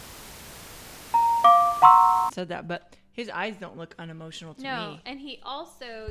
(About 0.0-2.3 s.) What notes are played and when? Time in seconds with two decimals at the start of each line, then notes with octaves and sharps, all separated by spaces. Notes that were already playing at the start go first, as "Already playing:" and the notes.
1.14 A#5
1.44 F5 D6
1.82 F#5 A#5 C6 C#6 E6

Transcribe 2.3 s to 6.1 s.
said that, but his eyes don't look unemotional to No, me. and he also,